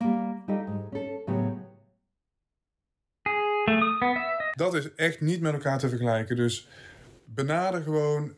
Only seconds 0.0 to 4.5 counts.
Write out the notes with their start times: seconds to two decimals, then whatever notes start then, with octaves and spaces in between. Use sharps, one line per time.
0.01 G3 A#3
0.48 G3 D#4 F4 G4 A4 D#5
0.67 G#2
0.92 C#4 A4
1.27 A2 C#3 F#3 B3 G4 C#5
3.26 G#4
3.68 A3
3.81 D#6
4.02 B3
4.16 E5
4.40 D#5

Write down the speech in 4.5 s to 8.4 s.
Dat is echt niet met elkaar te vergelijken. Dus benader gewoon.